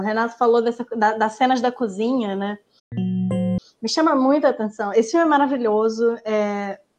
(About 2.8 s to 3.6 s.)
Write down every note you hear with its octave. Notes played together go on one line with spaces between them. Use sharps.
A#2
F#3
A2 F#3 C5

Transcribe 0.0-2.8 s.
O Renato falou dessa, da, das cenas da cozinha, né?